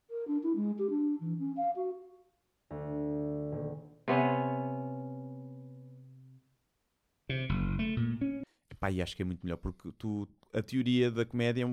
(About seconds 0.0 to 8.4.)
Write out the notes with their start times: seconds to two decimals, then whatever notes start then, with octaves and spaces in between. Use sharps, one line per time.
0.10 A#4
0.27 D4
0.43 E4
0.56 G#3
0.79 G4
0.90 D4
1.21 E3
1.39 C#4
1.57 F5
1.76 F#4
2.70 D2
3.52 D#1
4.08 C3 B3 C#4
7.29 C3
7.49 F#1
7.79 A3
7.97 A#2
8.21 C#4